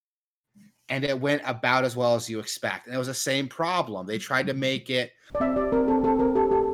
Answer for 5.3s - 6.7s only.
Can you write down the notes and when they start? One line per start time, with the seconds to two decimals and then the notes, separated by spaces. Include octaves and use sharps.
5.35 D5
5.40 C4 E5
5.56 G4 D5
5.72 C4 A#4
5.88 C4 A4
6.04 C4 A4
6.19 C4 A#4
6.35 G4 A4
6.51 G4 A4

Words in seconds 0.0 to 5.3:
And it went about as well as you expect. And it was the same problem. They tried to make it